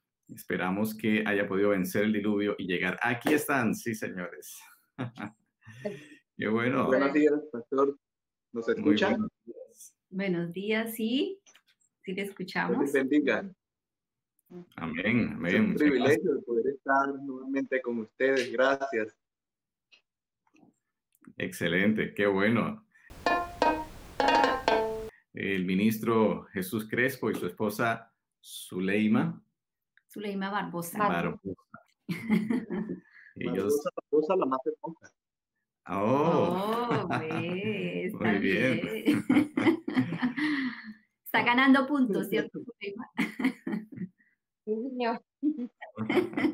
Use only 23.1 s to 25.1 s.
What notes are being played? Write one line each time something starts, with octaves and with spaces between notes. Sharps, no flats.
F4
D#4
C#4
D#4
C#4
C4
A3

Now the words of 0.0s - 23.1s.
Esperamos que haya podido vencer el diluvio y llegar. Aquí están, sí, señores. Qué bueno. Buenos días, pastor. ¿Nos escuchan? Buenos días, sí. Sí, le escuchamos. bendiga. Amén, amén. Es un privilegio de poder estar nuevamente con ustedes. Gracias. Excelente, qué bueno.